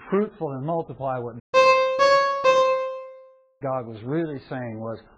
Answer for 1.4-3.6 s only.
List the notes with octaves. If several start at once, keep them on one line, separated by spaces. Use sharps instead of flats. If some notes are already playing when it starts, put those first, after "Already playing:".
C5
C#5
C5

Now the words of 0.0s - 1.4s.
fruitful and multiply, what